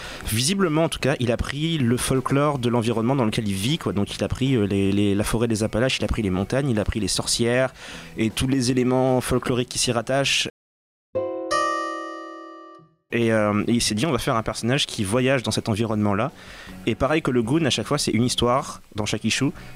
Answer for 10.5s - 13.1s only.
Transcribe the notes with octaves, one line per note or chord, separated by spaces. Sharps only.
E4 F#4 C5
D5 D#5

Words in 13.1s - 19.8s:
Et, euh, et il s'est dit, on va faire un personnage qui voyage dans cet environnement-là. Et pareil que le Goon, à chaque fois, c'est une histoire dans chaque issue,